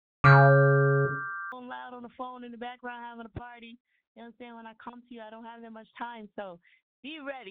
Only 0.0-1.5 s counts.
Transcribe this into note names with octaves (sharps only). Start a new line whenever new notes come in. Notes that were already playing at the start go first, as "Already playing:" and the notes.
C#3 D6 F6 G6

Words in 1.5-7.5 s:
on loud on the phone in the background having a party. You know what I'm saying? When I come to you, I don't have that much time. So be ready,